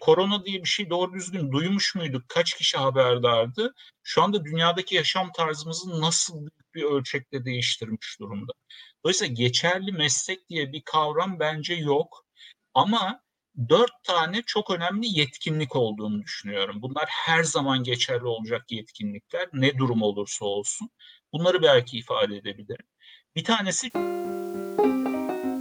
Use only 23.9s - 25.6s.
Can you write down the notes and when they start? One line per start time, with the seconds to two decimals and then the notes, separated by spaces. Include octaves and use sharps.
23.94 G3 F4
24.25 G3
24.54 G3
24.78 G#4
24.83 C4 G4
25.06 G4
25.14 D#4
25.29 F#4
25.43 C4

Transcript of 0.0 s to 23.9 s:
korona diye bir şey doğru düzgün duymuş muyduk? Kaç kişi haberdardı? Şu anda dünyadaki yaşam tarzımızı nasıl bir ölçekte değiştirmiş durumda. Dolayısıyla geçerli meslek diye bir kavram bence yok. Ama dört tane çok önemli yetkinlik olduğunu düşünüyorum. Bunlar her zaman geçerli olacak yetkinlikler ne durum olursa olsun. Bunları belki ifade edebilirim. Bir tanesi